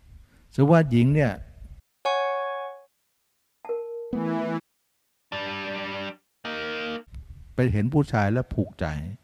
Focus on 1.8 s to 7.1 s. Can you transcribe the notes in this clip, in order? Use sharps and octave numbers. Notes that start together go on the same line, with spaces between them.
C#5 F#5 G#5 C#6
A#4 A5
E3 A3 B3
G3 D4
A#3 D#4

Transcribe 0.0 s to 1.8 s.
สมมติว่าหญิงเนี่ย